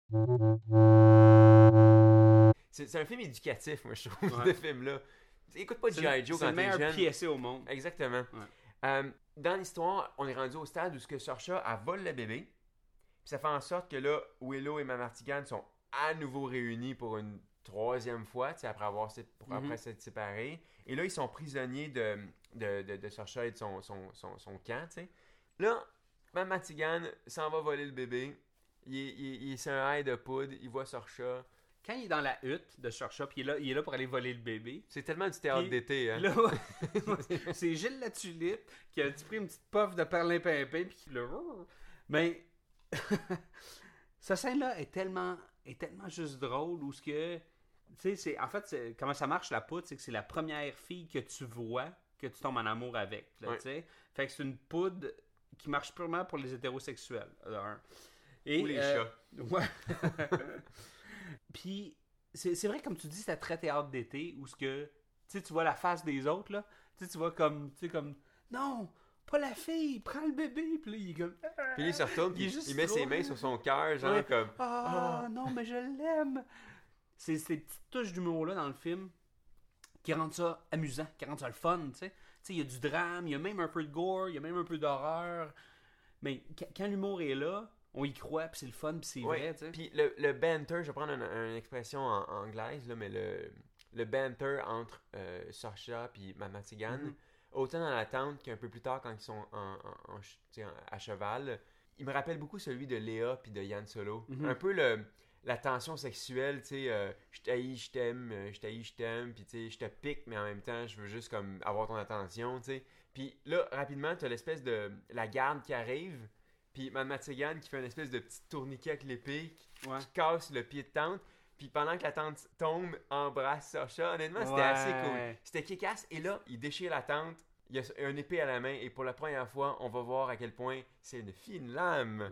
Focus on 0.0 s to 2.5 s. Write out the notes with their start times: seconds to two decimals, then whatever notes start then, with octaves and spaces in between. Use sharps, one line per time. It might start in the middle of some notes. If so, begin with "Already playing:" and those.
0.12 A2
0.26 B2
0.38 A2
0.65 A2
1.71 A2